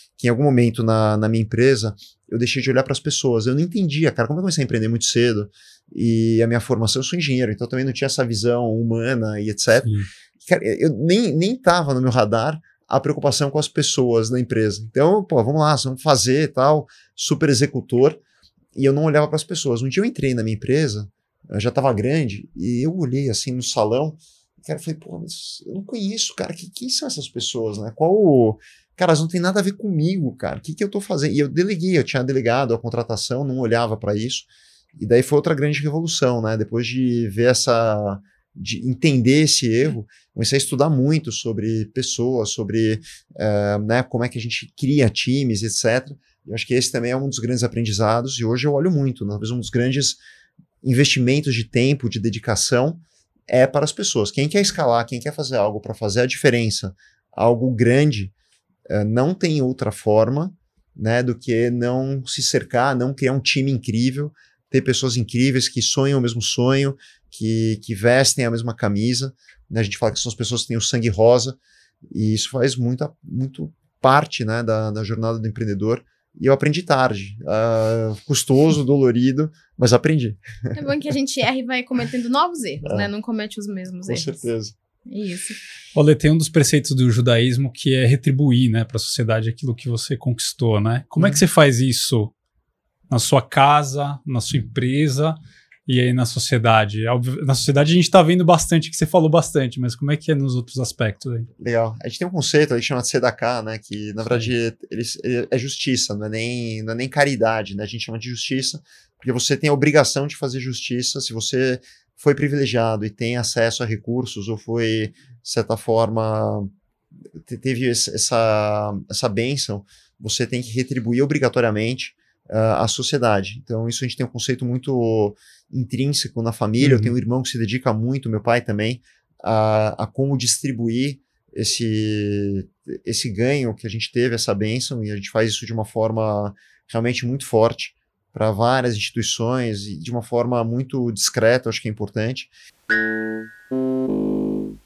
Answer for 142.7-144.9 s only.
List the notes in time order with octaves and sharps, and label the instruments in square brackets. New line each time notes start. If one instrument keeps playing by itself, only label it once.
[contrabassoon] A2 [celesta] F#6 G#6 A#6
[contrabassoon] C3
G#1